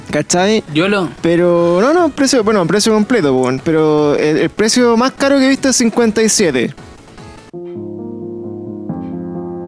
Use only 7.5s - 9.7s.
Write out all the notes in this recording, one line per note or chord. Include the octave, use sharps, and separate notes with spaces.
F3
G#2
A#3
F3
G#2
G#2
F2
F3
F3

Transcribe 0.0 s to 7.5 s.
¿Cachai? Yo lo. Pero no, no, precio, bueno, precio completo, weón. Pero el, el precio más caro que he visto es 57.